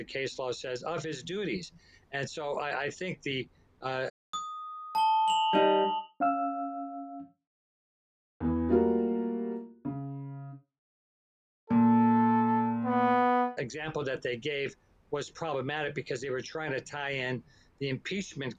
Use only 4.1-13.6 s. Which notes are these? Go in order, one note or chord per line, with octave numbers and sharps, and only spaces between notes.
D#6
A5 G7
F7 F#7
G3 D#4
C#4 F5 E6
E2 E3
G3 A3 A#3 F4 F#4 A#4
C#3
A#2 A4
B3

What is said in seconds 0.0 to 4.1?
case law says, of his duties. And so I, I think the uh,